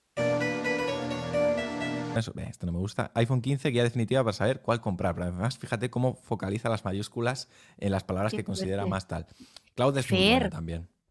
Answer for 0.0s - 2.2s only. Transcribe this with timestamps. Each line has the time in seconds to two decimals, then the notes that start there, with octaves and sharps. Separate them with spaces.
0.17 E2 B2 A#3 D4 D5
0.40 B4
0.65 B4
0.79 B4
0.88 C#5
1.11 C#5
1.33 D5
1.58 E5
1.81 E5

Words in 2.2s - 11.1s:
Eh, esto no me gusta. iPhone 15, guía definitiva para saber cuál comprar. Pero además, fíjate cómo focaliza las mayúsculas en las palabras que considera más tal. Cloud es también.